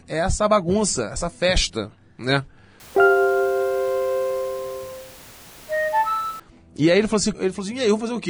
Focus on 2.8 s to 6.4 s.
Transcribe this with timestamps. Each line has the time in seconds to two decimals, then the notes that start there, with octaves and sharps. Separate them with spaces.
2.96 G4 C5 F5 F6
5.69 D#5
5.93 A5
6.05 E6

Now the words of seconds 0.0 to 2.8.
É essa bagunça, essa festa, né?